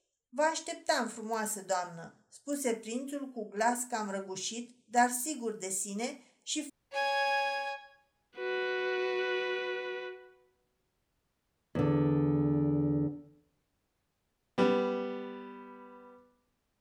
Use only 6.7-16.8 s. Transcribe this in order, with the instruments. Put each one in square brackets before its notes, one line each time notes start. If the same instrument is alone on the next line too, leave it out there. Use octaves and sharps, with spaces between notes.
[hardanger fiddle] C#5 G#5
[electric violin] F#4 B4
[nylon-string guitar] E2 D3
[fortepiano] G3 B3